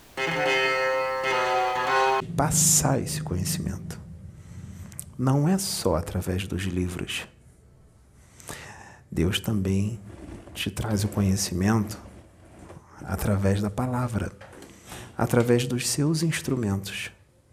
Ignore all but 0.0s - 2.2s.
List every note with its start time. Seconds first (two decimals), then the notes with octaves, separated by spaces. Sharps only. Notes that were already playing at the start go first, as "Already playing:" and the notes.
0.17 C3
0.27 E3
0.31 C3
0.36 D3
0.45 C3
1.23 C3
1.30 B2
1.75 B2
1.87 C3